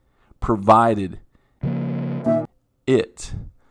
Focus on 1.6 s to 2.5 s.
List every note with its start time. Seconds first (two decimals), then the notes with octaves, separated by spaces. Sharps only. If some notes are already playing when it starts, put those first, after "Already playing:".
1.63 C#3 F3 A#3
2.26 A#2 D#3 E5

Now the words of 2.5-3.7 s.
it